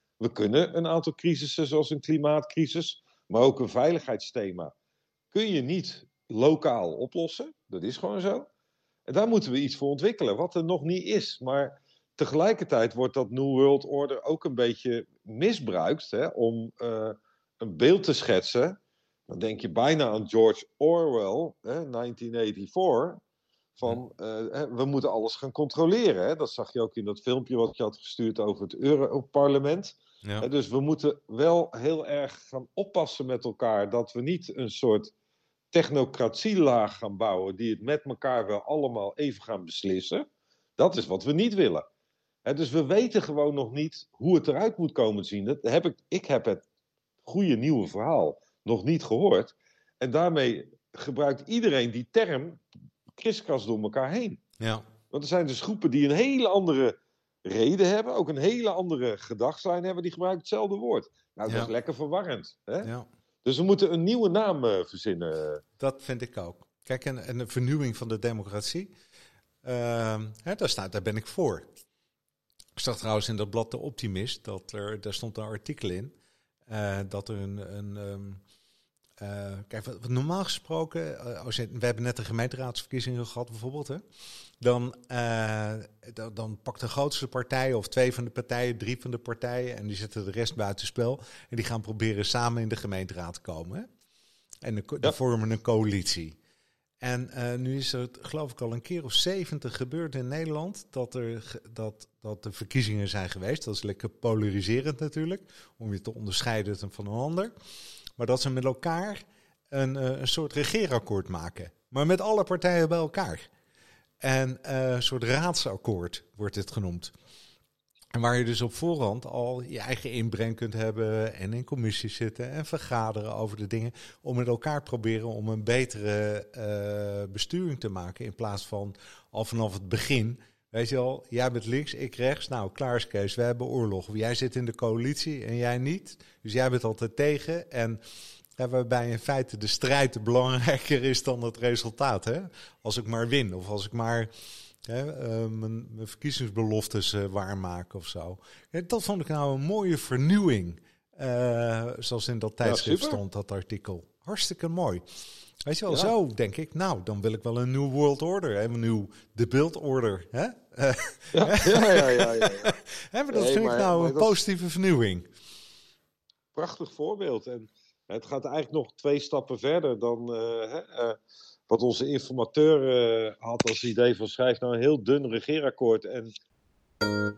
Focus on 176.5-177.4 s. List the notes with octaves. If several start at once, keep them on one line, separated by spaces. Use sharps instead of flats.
G#2 A#4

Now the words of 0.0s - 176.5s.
We kunnen een aantal crisissen, zoals een klimaatcrisis, maar ook een veiligheidsthema, kun je niet lokaal oplossen. Dat is gewoon zo. En daar moeten we iets voor ontwikkelen, wat er nog niet is. Maar tegelijkertijd wordt dat New World Order ook een beetje misbruikt hè, om uh, een beeld te schetsen. Dan denk je bijna aan George Orwell, hè, 1984. Van uh, we moeten alles gaan controleren. Hè? Dat zag je ook in dat filmpje wat je had gestuurd over het Europarlement. Ja. dus we moeten wel heel erg gaan oppassen met elkaar dat we niet een soort technocratielaag gaan bouwen die het met elkaar wel allemaal even gaan beslissen. Dat is wat we niet willen. Dus we weten gewoon nog niet hoe het eruit moet komen te zien. Dat heb ik, ik heb het goede nieuwe verhaal nog niet gehoord. En daarmee gebruikt iedereen die term kriskras door elkaar heen. Ja. Want er zijn dus groepen die een hele andere reden hebben, ook een hele andere gedachtslijn hebben, die gebruiken hetzelfde woord. Nou, dat is lekker verwarrend. Hè? Ja. Dus we moeten een nieuwe naam uh, verzinnen. Dat vind ik ook. Kijk, en, en de vernieuwing van de democratie, uh, hè, daar, staat, daar ben ik voor. Ik zag trouwens in dat blad De Optimist, dat er, daar stond een artikel in, uh, dat er een... een um, uh, kijk, wat, normaal gesproken, uh, als je, we hebben net de gemeenteraadsverkiezingen gehad bijvoorbeeld, hè, dan, dan, dan, pakt de grootste partij of twee van de partijen, drie van de partijen, en die zetten de rest buitenspel. En die gaan proberen samen in de gemeenteraad te komen. Hè? En de, ja. vormen een coalitie. En uh, nu is het, geloof ik, al een keer of zeventig gebeurd in Nederland dat, er, dat, dat de verkiezingen zijn geweest. Dat is lekker polariserend natuurlijk, om je te onderscheiden van een ander. Maar dat ze met elkaar een, uh, een soort regeerakkoord maken. Maar met alle partijen bij elkaar. En uh, een soort raadsakkoord wordt dit genoemd. En waar je dus op voorhand al je eigen inbreng kunt hebben en in commissies zitten en vergaderen over de dingen. Om met elkaar proberen om een betere uh, besturing te maken. In plaats van al vanaf het begin. Weet je al, jij bent links, ik rechts. Nou, klaar Kees, we hebben oorlog. Jij zit in de coalitie en jij niet. Dus jij bent altijd tegen. En ja, waarbij in feite de strijd belangrijker is dan het resultaat. Hè? Als ik maar win of als ik maar Hè, uh, mijn, mijn, verkiezingsbeloftes uh, waarmaken of zo. Ja, dat vond ik nou een mooie vernieuwing. Uh, zoals in dat tijdschrift ja, stond, dat artikel. Hartstikke mooi. Weet je wel, ja. zo denk ik, nou, dan wil ik wel een nieuw world order. Een nieuw de build order. Hè? Ja, ja, ja. ja, ja, ja. dat nee, vind maar, ik nou een positieve vernieuwing. Prachtig voorbeeld. En het gaat eigenlijk nog twee stappen verder dan... Hè, wat onze informateur uh, had als idee van schrijf nou een heel dun regeerakkoord en